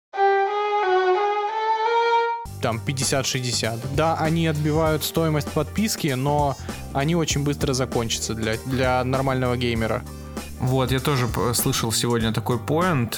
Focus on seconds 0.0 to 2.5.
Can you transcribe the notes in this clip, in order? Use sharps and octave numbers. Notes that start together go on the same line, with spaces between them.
G4
G#4
F#4
G#4
A4
A#4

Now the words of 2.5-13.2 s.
там 50-60. Да, они отбивают стоимость подписки, но они очень быстро закончатся для, для нормального геймера. Вот, я тоже слышал сегодня такой поинт.